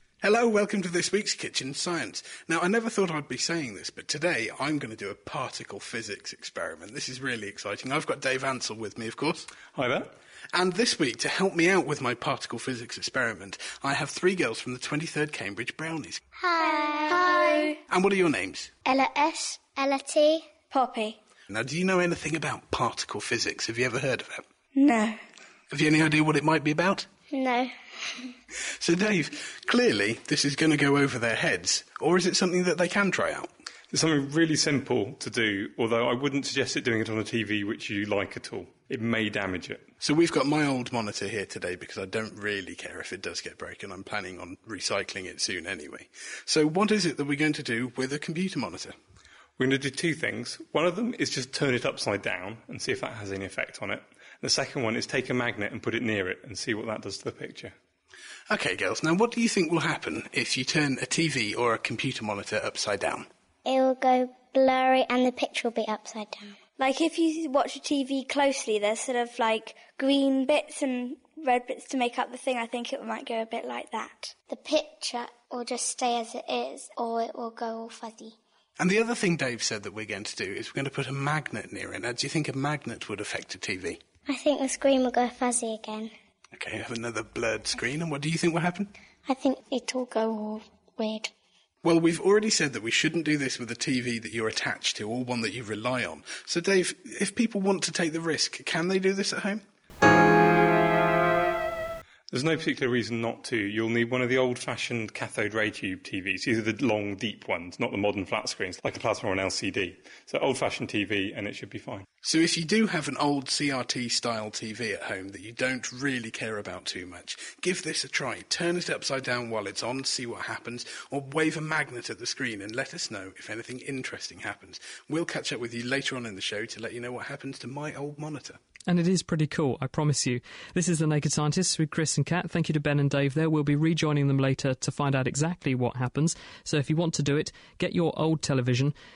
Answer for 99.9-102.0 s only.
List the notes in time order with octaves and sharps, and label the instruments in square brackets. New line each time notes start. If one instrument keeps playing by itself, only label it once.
[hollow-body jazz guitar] E3 G#3 D#4 [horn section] F3 [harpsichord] C#4 [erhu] G#4
[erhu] E5